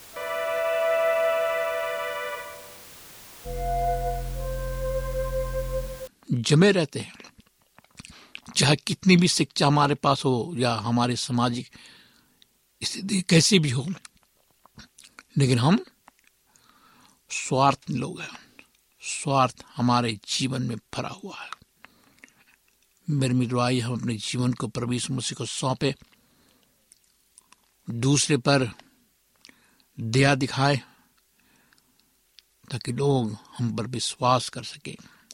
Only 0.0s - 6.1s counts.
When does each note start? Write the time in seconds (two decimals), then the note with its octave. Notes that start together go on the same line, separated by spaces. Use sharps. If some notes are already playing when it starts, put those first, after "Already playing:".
0.16 B4 D5 E5
3.45 F1 B4 F5
4.33 C5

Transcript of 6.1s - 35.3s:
जमे रहते हैं। चाहे कितनी भी शिक्षा हमारे पास हो या हमारे सामाजिक स्थिति कैसी भी हो, लेकिन हम स्वार्थ लोग हैं। स्वार्थ हमारे जीवन में भरा हुआ है। मेरे मित्रों, आइए हम अपने जीवन को प्रवेश मुसी को सौंपे। दूसरे पर दया दिखाए। ताकि लोग हम पर विश्वास कर सके।